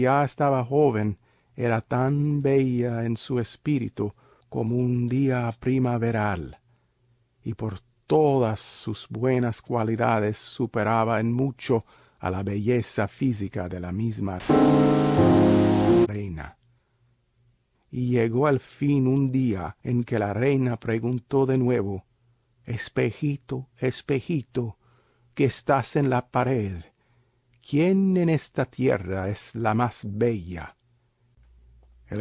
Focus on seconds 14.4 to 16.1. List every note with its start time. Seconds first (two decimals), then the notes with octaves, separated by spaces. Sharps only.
14.49 D3 G#3 C4 D#4
15.17 G#2 F3 C4 D#4 G#4
15.87 A#2 F3